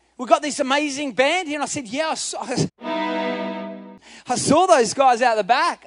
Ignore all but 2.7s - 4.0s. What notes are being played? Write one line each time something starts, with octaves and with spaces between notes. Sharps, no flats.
G3 B3 D#4 E4